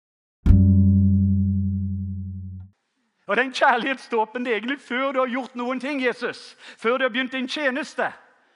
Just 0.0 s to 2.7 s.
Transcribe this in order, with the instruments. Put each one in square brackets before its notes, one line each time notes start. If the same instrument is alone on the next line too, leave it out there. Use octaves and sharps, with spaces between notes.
[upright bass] F#2 G3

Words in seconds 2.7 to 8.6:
Og den kjærlighetsdåpen det er egentlig før du har gjort noen ting, Jesus. Før du har begynt din tjeneste.